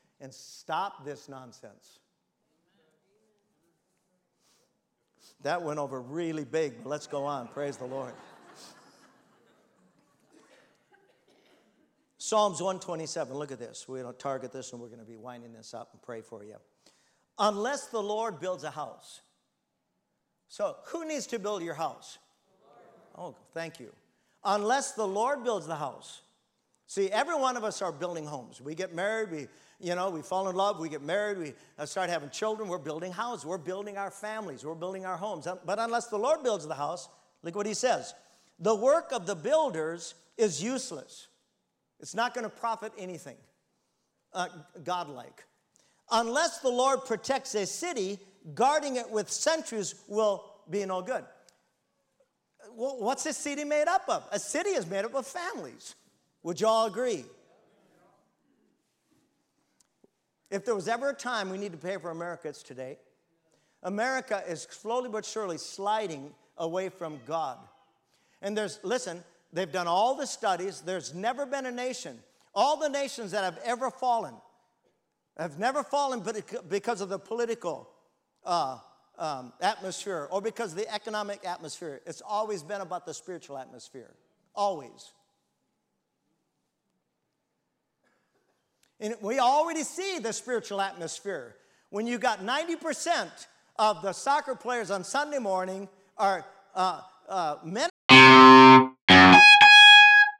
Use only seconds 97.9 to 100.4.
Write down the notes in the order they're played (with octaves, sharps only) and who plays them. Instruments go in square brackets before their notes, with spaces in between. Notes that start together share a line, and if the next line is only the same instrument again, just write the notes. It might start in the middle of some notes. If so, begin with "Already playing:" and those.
[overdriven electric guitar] C3
F#2
G#5
G#5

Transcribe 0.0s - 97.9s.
and stop this nonsense. That went over really big, but let's go on. Praise the Lord. Psalms 127, look at this. We're going to target this and we're going to be winding this up and pray for you unless the Lord builds a house. So, who needs to build your house? Oh, thank you. Unless the Lord builds the house. See, every one of us are building homes. We get married, we, you know, we fall in love, we get married, we uh, start having children, we're building houses, we're building our families, we're building our homes. But unless the Lord builds the house, look what he says. The work of the builders is useless. It's not going to profit anything uh, godlike. Unless the Lord protects a city, guarding it with sentries will be no good. Well, what's a city made up of? A city is made up of families. Would you all agree? If there was ever a time we need to pay for America, it's today. America is slowly but surely sliding away from God. And there's, listen, they've done all the studies. There's never been a nation, all the nations that have ever fallen, have never fallen because of the political uh, um, atmosphere or because of the economic atmosphere. It's always been about the spiritual atmosphere. Always. And we already see the spiritual atmosphere. When you got 90% of the soccer players on Sunday morning are uh, uh, men